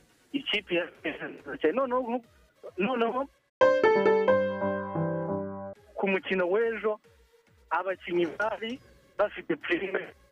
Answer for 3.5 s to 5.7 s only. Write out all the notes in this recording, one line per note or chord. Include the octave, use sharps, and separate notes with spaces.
D4 C5
A4
G3
A4
G2 C5
G2
E3
G2